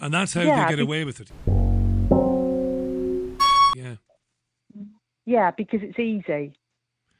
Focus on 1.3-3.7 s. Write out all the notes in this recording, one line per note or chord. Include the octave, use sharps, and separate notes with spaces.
F#1
F#3 C4
C#6